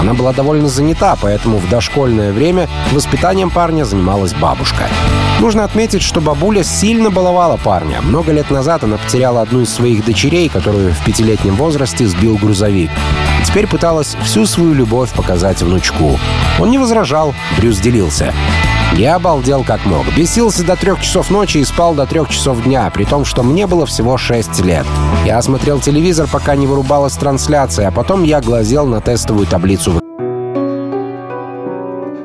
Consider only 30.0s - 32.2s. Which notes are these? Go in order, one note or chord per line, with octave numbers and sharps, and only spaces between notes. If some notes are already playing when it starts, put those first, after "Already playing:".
Already playing: E4
B2
C#4
G4
B4
F#3
D4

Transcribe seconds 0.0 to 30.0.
Она была довольно занята, поэтому в дошкольное время воспитанием парня занималась бабушка. Нужно отметить, что бабуля сильно баловала парня. Много лет назад она потеряла одну из своих дочерей, которую в пятилетнем возрасте сбил грузовик. Теперь пыталась всю свою любовь показать внучку. Он не возражал, Брюс делился. Я обалдел как мог. Бесился до трех часов ночи и спал до трех часов дня, при том, что мне было всего 6 лет. Я осмотрел телевизор, пока не вырубалась трансляция, а потом я глазел на тестовую таблицу в